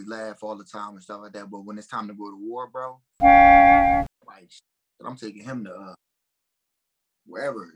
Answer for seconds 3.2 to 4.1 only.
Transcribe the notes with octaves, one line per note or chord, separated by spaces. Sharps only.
C#4 F5 G5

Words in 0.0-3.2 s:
We laugh all the time and stuff like that. But when it's time to go to war, bro,